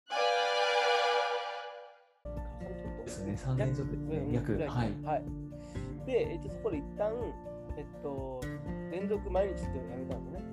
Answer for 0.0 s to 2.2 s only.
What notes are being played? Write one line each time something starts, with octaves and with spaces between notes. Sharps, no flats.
B4 D5 F5 G5 G#5 F#6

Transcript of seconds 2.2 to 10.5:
年ちょっと？ですね。3年ちょっとですね。約ぐらいはい。はい。で、えっと、そこで一旦、えっと、連続毎日っていうのをやめたんですね。